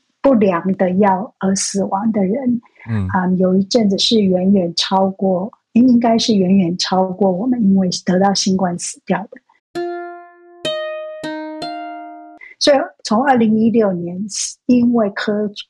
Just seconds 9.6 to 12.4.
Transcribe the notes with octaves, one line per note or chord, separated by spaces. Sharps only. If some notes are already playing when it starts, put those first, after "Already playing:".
F4
D#5
D#4
F5